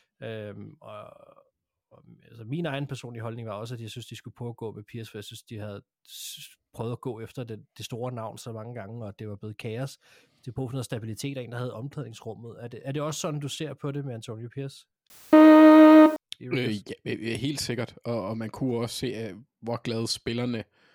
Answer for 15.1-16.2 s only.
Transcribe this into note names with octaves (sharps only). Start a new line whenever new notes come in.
D#4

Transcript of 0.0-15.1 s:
Øhm, og, og altså min egen personlige holdning var også, at jeg synes, de skulle prøve at gå med Pierce, for jeg synes, de havde prøvet at gå efter det, det store navn så mange gange, og det var blevet kaos. Det er på noget stabilitet af en, der havde omklædningsrummet. Er det, er det også sådan, du ser på det med Antonio Pierce?